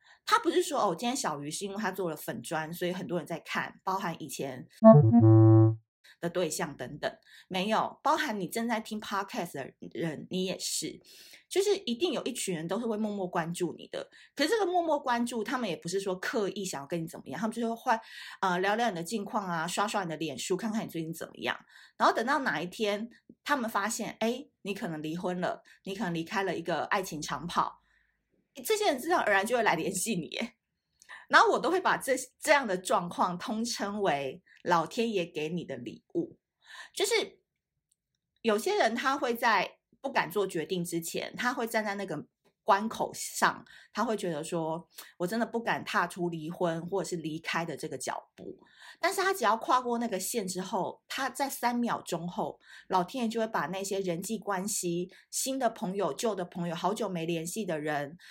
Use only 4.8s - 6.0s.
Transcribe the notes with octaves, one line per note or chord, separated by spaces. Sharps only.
A3
D3
A2
A#3
A2